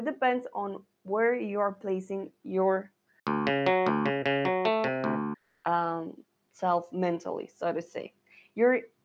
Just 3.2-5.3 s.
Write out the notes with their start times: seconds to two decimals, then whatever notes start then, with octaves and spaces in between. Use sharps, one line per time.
3.27 D2
3.47 C#3
3.66 F#3
3.86 D2
4.06 C#3
4.26 C#3
4.45 F#3
4.65 A3
4.84 C3
5.04 D2